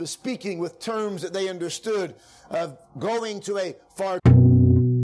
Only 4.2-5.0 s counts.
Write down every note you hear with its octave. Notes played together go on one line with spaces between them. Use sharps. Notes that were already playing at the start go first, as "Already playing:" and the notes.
F#2 B2 C4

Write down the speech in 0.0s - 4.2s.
was speaking with terms that they understood of going to a far